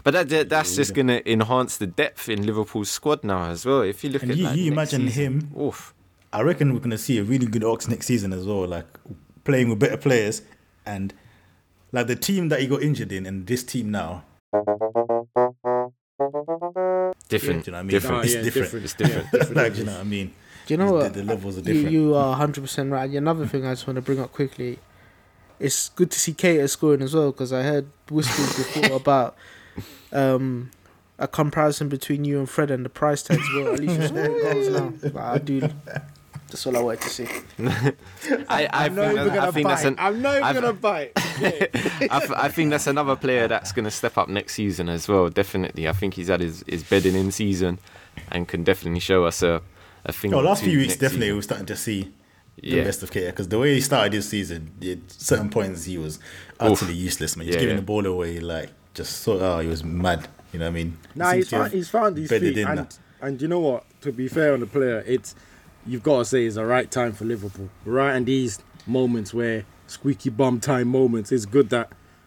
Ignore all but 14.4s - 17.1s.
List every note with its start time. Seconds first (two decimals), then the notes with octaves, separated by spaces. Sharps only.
14.53 G#2
14.67 G#2
14.80 A2
14.95 A#2
15.09 A#2
15.36 B2
15.65 B2
16.20 C#3
16.34 D3
16.48 E3
16.62 F3
16.76 F#3